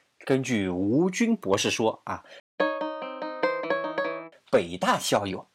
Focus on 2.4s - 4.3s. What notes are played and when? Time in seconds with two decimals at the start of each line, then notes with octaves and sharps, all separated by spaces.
2.60 D#4 C#5
2.81 D#4
3.02 C4
3.22 D#4
3.43 E3 C5
3.63 E3
3.70 C#5
3.84 D#4
3.98 C#5
4.04 E3